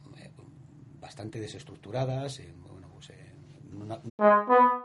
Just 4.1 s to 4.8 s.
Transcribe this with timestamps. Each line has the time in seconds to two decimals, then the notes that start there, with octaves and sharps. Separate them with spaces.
4.20 G#3
4.49 B3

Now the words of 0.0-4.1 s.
eh, bastante desestructuradas, en, bueno, pues en